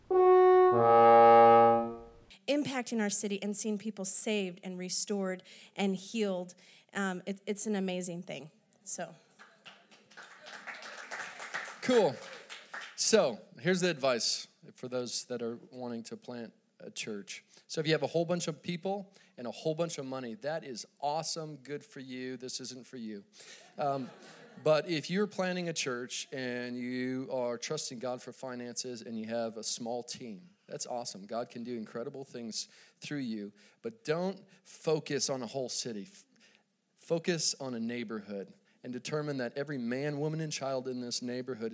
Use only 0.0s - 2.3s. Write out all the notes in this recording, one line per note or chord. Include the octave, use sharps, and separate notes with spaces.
F#4
A#2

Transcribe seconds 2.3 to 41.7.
impacting our city, and seeing people saved and restored and healed. Um, it, it's an amazing thing. So cool. So here's the advice for those that are wanting to plant a church. So if you have a whole bunch of people and a whole bunch of money, that is awesome, good for you. This isn't for you. Um, but if you're planning a church and you are trusting God for finances and you have a small team, that's awesome. God can do incredible things through you, but don't focus on a whole city. Focus on a neighborhood and determine that every man, woman, and child in this neighborhood